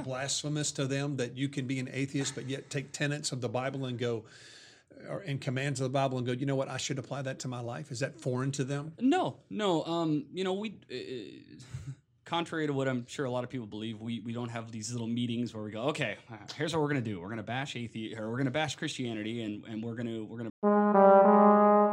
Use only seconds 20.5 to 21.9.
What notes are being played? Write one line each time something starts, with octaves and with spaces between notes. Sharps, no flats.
G#3
G3
G#3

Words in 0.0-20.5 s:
blasphemous to them that you can be an atheist but yet take tenets of the Bible and go, or and commands of the Bible and go, you know what, I should apply that to my life? Is that foreign to them? No, no. Um, you know, we, uh, contrary to what I'm sure a lot of people believe, we we don't have these little meetings where we go, okay, here's what we're gonna do. We're gonna bash athe- or we're gonna bash Christianity, and and we're gonna we're gonna